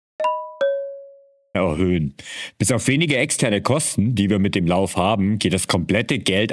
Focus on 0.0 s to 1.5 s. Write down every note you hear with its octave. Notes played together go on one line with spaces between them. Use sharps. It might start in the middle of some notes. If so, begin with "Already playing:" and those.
D#5 B5
C#5